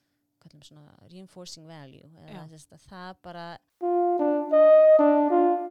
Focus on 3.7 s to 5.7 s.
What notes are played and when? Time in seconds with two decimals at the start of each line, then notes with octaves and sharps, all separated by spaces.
3.82 F4
4.19 D4
4.52 D#5
4.99 D4
5.31 F4